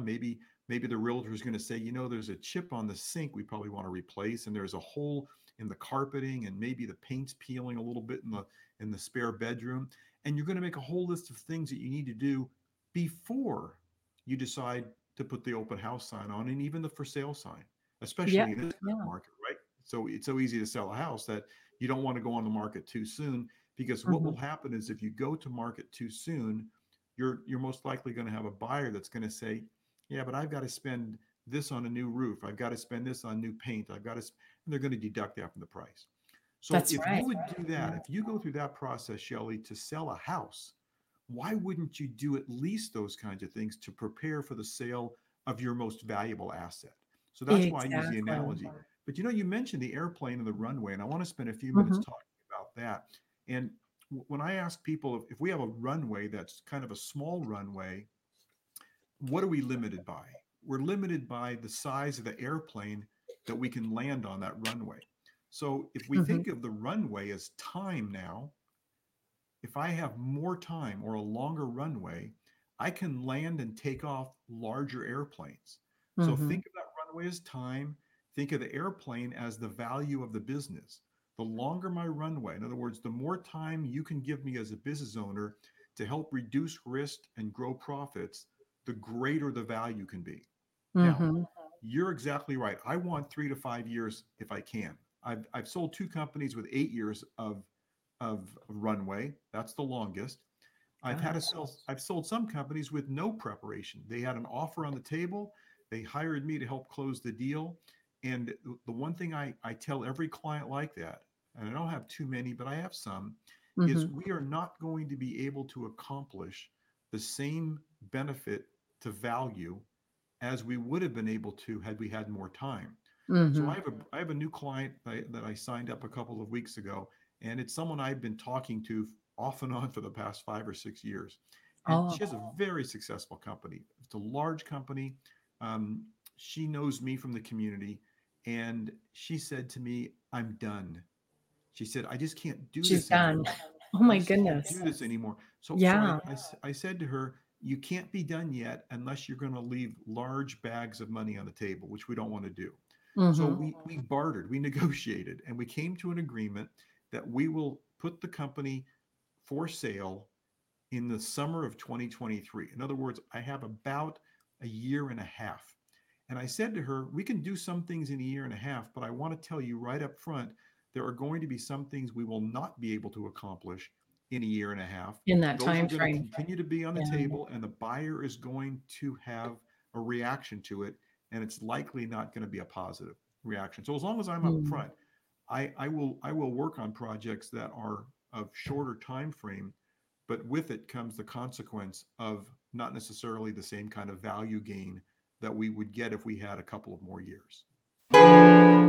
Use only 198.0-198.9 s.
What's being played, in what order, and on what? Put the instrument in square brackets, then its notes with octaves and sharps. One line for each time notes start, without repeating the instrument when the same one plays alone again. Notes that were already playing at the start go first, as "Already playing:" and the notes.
[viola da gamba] D3 F3 [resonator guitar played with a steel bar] G#4 B4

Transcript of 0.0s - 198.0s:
Maybe maybe the realtor is going to say, you know, there's a chip on the sink we probably want to replace, and there's a hole in the carpeting, and maybe the paint's peeling a little bit in the in the spare bedroom, and you're going to make a whole list of things that you need to do before you decide to put the open house sign on, and even the for sale sign, especially yeah. in this yeah. market, right? So it's so easy to sell a house that you don't want to go on the market too soon because mm-hmm. what will happen is if you go to market too soon, you're you're most likely going to have a buyer that's going to say, yeah, but I've got to spend this on a new roof. I've got to spend this on new paint. I've got to, and they're going to deduct that from the price. So That's if right. you would do that, if you go through that process, Shelly, to sell a house, why wouldn't you do at least those kinds of things to prepare for the sale of your most valuable asset? So that's exactly. why I use the analogy. But you know, you mentioned the airplane and the runway, and I want to spend a few minutes mm-hmm. talking about that. And when I ask people if, if we have a runway that's kind of a small runway what are we limited by? We're limited by the size of the airplane that we can land on that runway. So if we mm-hmm. think of the runway as time now, if I have more time or a longer runway, I can land and take off larger airplanes. Mm-hmm. So think of that runway as time. Think of the airplane as the value of the business. The longer my runway, in other words, the more time you can give me as a business owner to help reduce risk and grow profits, the greater the value can be. Mm-hmm. Now, you're exactly right. I want three to five years if I can. I've, I've sold two companies with eight years of, of runway. That's the longest. I've had a sell, I've sold some companies with no preparation. They had an offer on the table. They hired me to help close the deal. And the one thing I, I tell every client like that, and I don't have too many, but I have some, mm-hmm. is we are not going to be able to accomplish the same benefit to value as we would have been able to had we had more time. Mm-hmm. So I have a I have a new client that, that I signed up a couple of weeks ago, and it's someone I've been talking to off and on for the past five or six years. And oh. she has a very successful company. It's a large company. Um, she knows me from the community, and she said to me, "I'm done." She said, "I just can't do She's this." She's done. Anymore. Oh my goodness! do this anymore. So yeah, so I, I, I said to her, you can't be done yet unless you're going to leave large bags of money on the table, which we don't want to do. Mm-hmm. So we, we bartered, we negotiated, and we came to an agreement that we will put the company for sale in the summer of 2023. In other words, I have about a year and a half. And I said to her, we can do some things in a year and a half, but I want to tell you right up front, there are going to be some things we will not be able to accomplish in a year and a half. In that Those time frame, continue to be on the yeah. table, and the buyer is going to have a reaction to it, and it's likely not going to be a positive reaction. So as long as I'm mm. up front, I, I will I will work on projects that are of shorter time frame, but with it comes the consequence of not necessarily the same kind of value gain that we would get if we had a couple of more years.